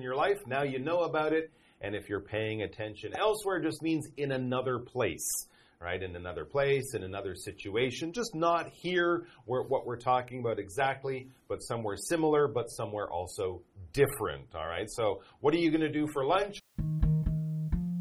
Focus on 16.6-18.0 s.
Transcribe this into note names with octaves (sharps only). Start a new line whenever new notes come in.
D#3
D#3
D#3
F3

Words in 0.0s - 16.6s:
your life. Now you know about it, and if you're paying attention elsewhere, just means in another place right, in another place, in another situation, just not here where what we're talking about exactly, but somewhere similar, but somewhere also different. All right. So, what are you going to do for lunch?